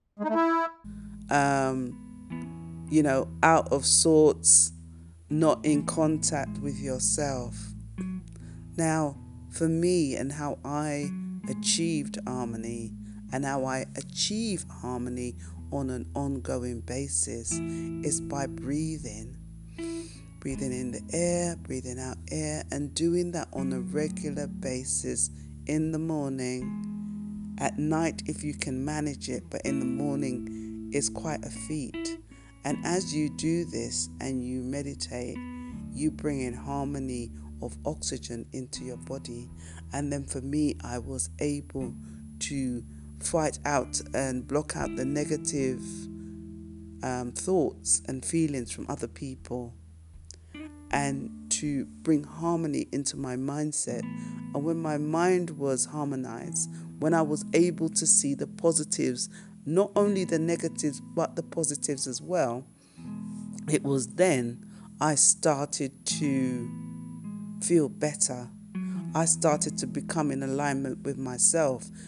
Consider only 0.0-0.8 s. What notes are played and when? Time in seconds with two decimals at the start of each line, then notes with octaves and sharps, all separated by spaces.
0.19 G#3
0.24 D#4
0.30 A3
0.35 E4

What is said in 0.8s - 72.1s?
um, you know, out of sorts, not in contact with yourself. Now, for me and how I achieved harmony and how I achieve harmony on an ongoing basis is by breathing. Breathing in the air, breathing out air, and doing that on a regular basis in the morning at night, if you can manage it, but in the morning, is quite a feat. And as you do this and you meditate, you bring in harmony of oxygen into your body. And then for me, I was able to fight out and block out the negative um, thoughts and feelings from other people and to bring harmony into my mindset. And when my mind was harmonized, when I was able to see the positives, not only the negatives, but the positives as well, it was then I started to feel better. I started to become in alignment with myself